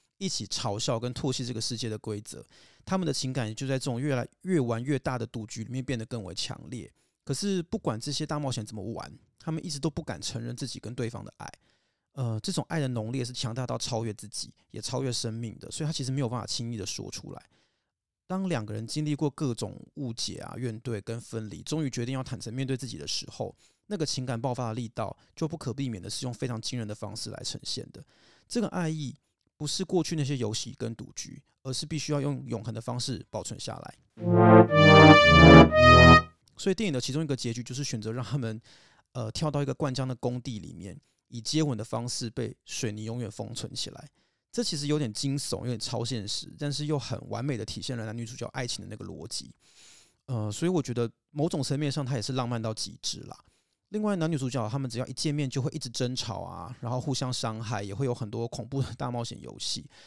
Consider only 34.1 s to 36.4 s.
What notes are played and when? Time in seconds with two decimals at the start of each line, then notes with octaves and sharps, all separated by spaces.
34.19 A2 F3
34.70 G2 D#3 D5
35.21 D#2 C#3 E3
35.71 E2 B2 D#5